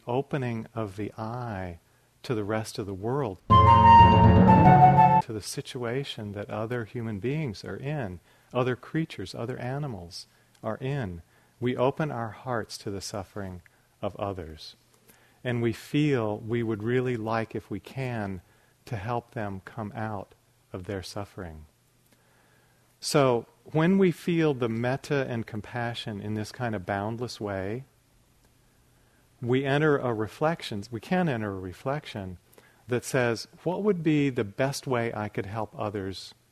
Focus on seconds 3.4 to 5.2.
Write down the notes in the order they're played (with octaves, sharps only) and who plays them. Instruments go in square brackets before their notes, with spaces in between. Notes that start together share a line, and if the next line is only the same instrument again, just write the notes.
[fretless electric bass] F2 A2 [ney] C6
[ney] A#5
A#5
[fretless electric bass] F2 A2
F2 A2
F2 A2
F#2 A#2
[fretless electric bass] F3 [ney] A5
[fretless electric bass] D#3
[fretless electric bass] C#3 F3 [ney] F#5
[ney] F#5
A5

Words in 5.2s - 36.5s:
to the situation that other human beings are in, other creatures, other animals are in. We open our hearts to the suffering of others. And we feel we would really like, if we can, to help them come out of their suffering. So, when we feel the metta and compassion in this kind of boundless way, we enter a reflection, we can enter a reflection that says, what would be the best way I could help others